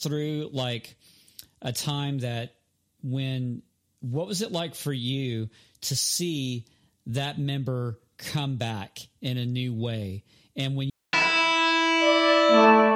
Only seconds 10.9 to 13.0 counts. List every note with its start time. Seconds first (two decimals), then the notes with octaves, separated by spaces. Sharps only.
11.14 E4
12.01 D5
12.52 A3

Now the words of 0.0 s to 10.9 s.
through like a time that when what was it like for you to see that member come back in a new way? And when